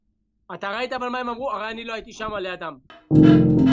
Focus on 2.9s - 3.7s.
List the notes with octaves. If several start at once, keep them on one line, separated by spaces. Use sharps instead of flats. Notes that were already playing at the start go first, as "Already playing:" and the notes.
F1 F2 D#3
C3